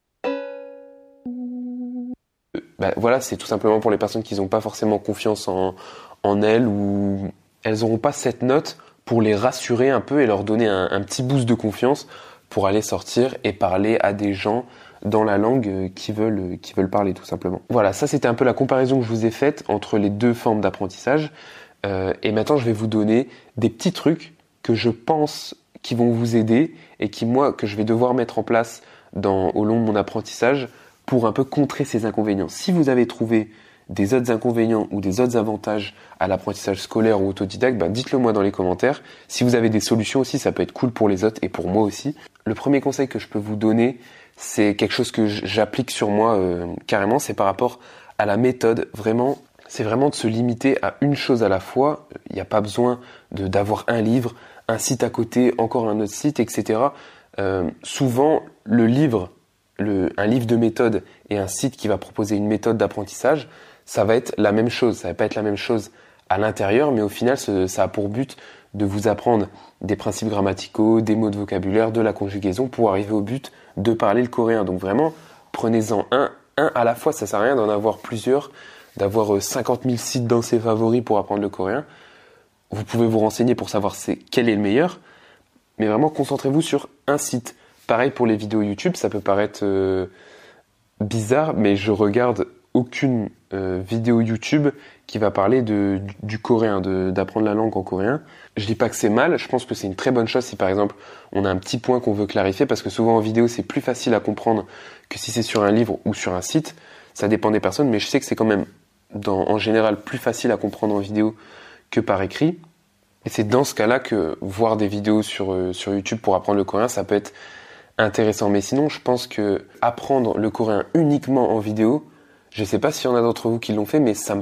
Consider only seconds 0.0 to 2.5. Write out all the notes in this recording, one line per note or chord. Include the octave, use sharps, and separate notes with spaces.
C#4 B4 A5
B3